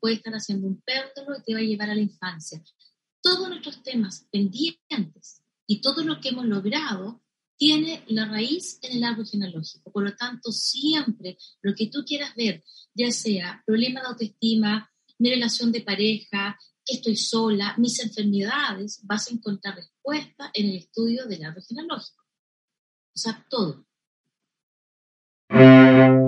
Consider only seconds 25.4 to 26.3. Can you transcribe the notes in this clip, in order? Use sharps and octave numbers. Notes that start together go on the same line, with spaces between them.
C3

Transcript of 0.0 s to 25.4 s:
Puedes estar haciendo un péndulo y te va a llevar a la infancia. Todos nuestros temas pendientes y todo lo que hemos logrado tiene la raíz en el árbol genealógico. Por lo tanto, siempre lo que tú quieras ver, ya sea problema de autoestima, mi relación de pareja, que estoy sola, mis enfermedades, vas a encontrar respuesta en el estudio del árbol genealógico. O sea, todo.